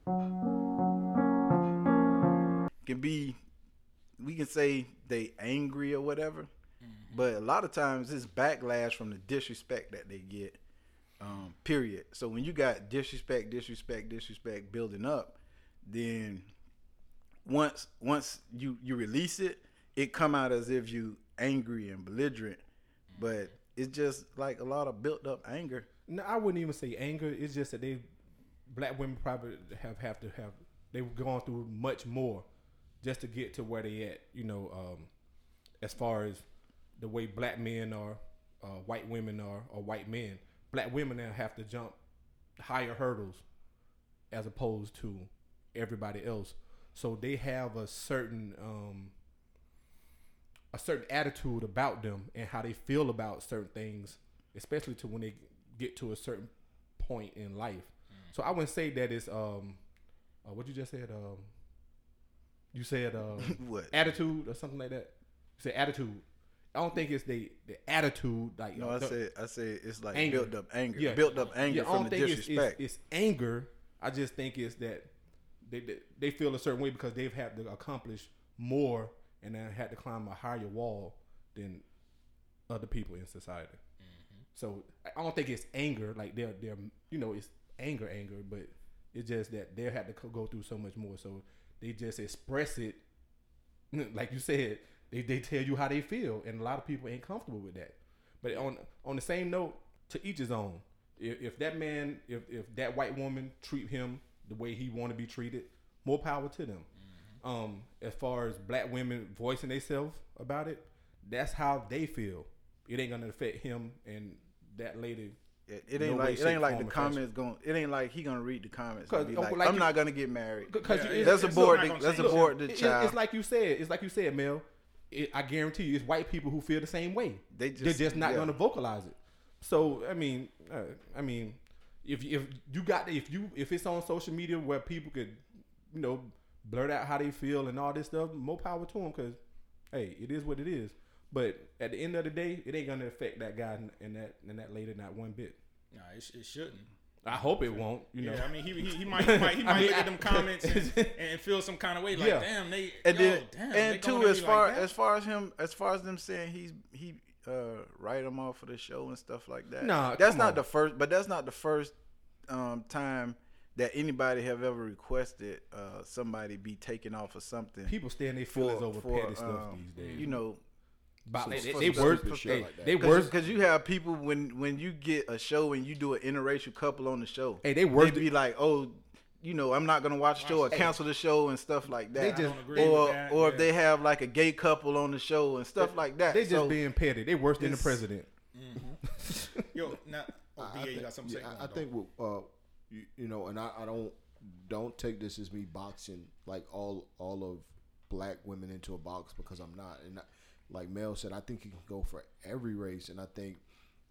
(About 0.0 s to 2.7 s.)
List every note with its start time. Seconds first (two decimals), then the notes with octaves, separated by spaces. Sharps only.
0.07 F#3
0.42 A#3 C#4
0.78 F#3
1.15 A#3 C#4
1.50 F3
1.86 A#3 C#4
2.23 F3